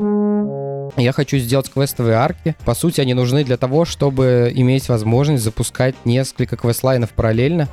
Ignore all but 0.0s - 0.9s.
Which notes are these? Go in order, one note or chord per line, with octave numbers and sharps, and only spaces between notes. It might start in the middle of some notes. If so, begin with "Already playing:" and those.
Already playing: G#3
C#3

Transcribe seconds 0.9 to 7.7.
Я хочу сделать квестовые арки. По сути, они нужны для того, чтобы иметь возможность запускать несколько квестлайнов параллельно.